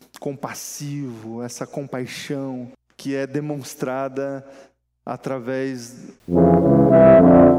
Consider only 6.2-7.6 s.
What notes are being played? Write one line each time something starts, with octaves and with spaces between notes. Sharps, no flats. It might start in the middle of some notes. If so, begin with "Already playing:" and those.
F2 C#3 E3
C#2 C#3 E3
C2 C3 E3 E5
F2 D3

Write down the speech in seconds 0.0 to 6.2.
compassivo, essa compaixão que é demonstrada através